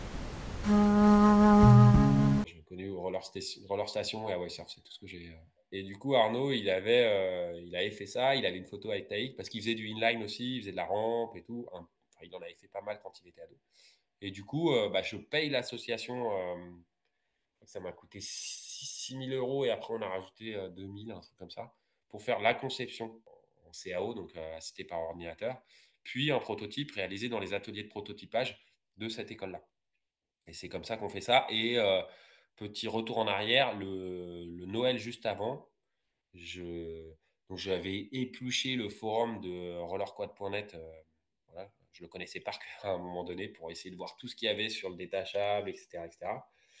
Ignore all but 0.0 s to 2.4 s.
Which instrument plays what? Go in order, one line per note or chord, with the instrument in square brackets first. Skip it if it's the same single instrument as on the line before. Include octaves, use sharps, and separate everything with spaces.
[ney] G#3
[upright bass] B2
C#3